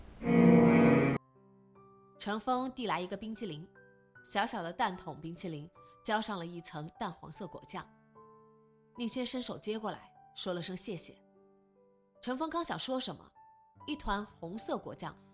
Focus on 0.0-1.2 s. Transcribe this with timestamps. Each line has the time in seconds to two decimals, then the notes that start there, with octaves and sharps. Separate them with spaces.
0.23 G2 C#3 E3 F3 A#3
0.64 C#3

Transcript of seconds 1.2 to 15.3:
程峰递来一个冰淇淋，小小的蛋筒冰淇淋，浇上了一层淡黄色果酱。宁轩伸手接过来，说了声谢谢。陈峰刚想说什么，一团红色果酱